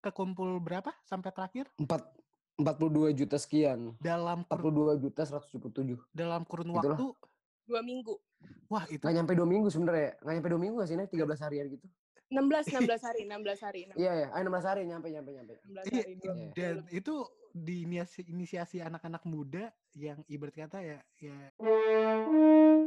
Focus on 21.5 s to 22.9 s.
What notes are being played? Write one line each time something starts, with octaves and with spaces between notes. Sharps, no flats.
A3
D#4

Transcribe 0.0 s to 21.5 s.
Kekumpul berapa? Sampai terakhir? Empat 42 juta sekian dalam kurun, 42 juta 177 dalam kurun Itulah. waktu dua minggu wah itu nggak nyampe dua minggu sebenarnya nggak nyampe dua minggu nggak sih Nek? 13 harian gitu 16 16 hari 16 hari 16 iya ya ah, 16 hari nyampe nyampe nyampe Iya, hari iya. dan itu diinisiasi inisiasi anak-anak muda yang ibarat kata ya ya